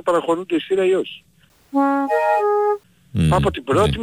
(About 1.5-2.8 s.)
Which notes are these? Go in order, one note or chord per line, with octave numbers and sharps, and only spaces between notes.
C#4
A#4 D#5 G#5
G#4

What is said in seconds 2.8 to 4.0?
Μμμ. από την πρώτη Ναι.